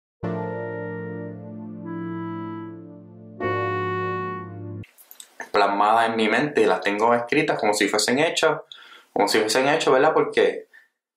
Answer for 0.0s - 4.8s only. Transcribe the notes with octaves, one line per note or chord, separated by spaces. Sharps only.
A2 F3 A3 D4 A#4
E4
G#2 F3 A#3 D4 F4 F#4